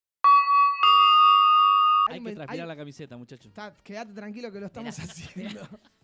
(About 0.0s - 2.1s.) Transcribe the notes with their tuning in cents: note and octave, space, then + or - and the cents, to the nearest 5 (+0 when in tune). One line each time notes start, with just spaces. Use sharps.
C#6 +40
D#6 -15